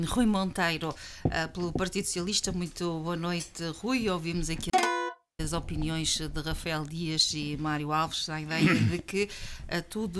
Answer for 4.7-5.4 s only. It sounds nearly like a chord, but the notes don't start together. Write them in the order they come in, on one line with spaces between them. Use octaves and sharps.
F#4 F4 B4